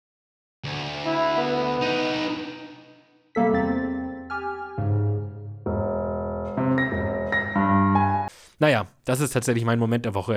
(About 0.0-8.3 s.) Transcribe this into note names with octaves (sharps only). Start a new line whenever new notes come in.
D2
E4
B3
D#4 B4
C3 G3 A#3 A4 B6
E2 C4 A6
G4 G#5 F6
G#2 C#3
E1
C3
A#6
E1
A#6
G2
G#5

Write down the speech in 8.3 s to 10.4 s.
Naja, das ist tatsächlich mein Moment der Woche.